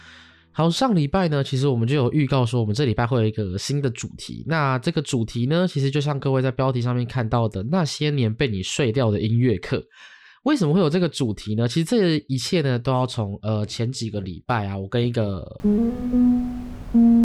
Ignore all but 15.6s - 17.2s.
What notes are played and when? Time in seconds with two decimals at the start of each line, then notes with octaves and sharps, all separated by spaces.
15.64 G#3
15.78 A#3
15.90 B3
16.13 B3
16.94 A#3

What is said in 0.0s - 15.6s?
好，上礼拜呢，其实我们就有预告说，我们这礼拜会有一个新的主题。那这个主题呢，其实就像各位在标题上面看到的，那些年被你睡掉的音乐课。为什么会有这个主题呢？其实这一切呢，都要从呃前几个礼拜啊，我跟一个